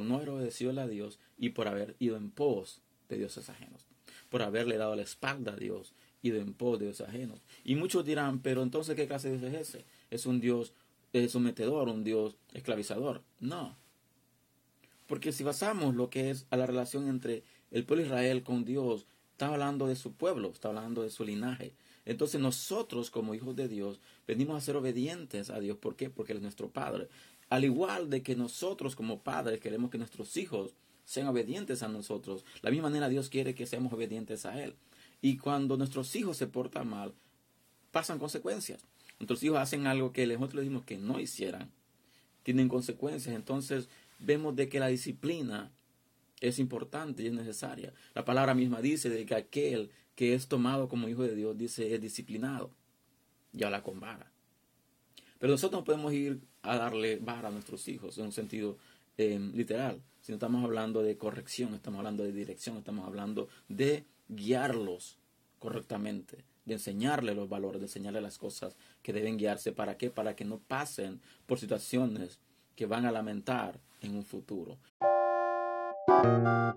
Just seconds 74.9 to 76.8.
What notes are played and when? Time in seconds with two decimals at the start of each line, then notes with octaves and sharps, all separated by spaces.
75.02 F4 D5 G5
76.08 C#4 E4 F#4 G4 B4
76.23 A#2 D#5
76.45 G4 F5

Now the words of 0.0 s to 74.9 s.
no haber obedecido a Dios y por haber ido en pos de dioses ajenos, por haberle dado la espalda a Dios, ido en pos de dioses ajenos. Y muchos dirán, pero entonces, ¿qué clase de Dios es ese? ¿Es un Dios sometedor, un Dios esclavizador? No. Porque si basamos lo que es a la relación entre el pueblo de Israel con Dios está hablando de su pueblo, está hablando de su linaje. Entonces nosotros como hijos de Dios venimos a ser obedientes a Dios. ¿Por qué? Porque Él es nuestro Padre. Al igual de que nosotros como padres queremos que nuestros hijos sean obedientes a nosotros, la misma manera Dios quiere que seamos obedientes a Él. Y cuando nuestros hijos se portan mal, pasan consecuencias. Nuestros hijos hacen algo que nosotros les dimos que no hicieran. Tienen consecuencias. Entonces vemos de que la disciplina es importante y es necesaria. La palabra misma dice de que aquel que es tomado como hijo de Dios, dice, es disciplinado y habla con vara. Pero nosotros no podemos ir a darle vara a nuestros hijos en un sentido eh, literal, sino estamos hablando de corrección, estamos hablando de dirección, estamos hablando de guiarlos correctamente, de enseñarle los valores, de enseñarle las cosas que deben guiarse. ¿Para qué? Para que no pasen por situaciones que van a lamentar en un futuro.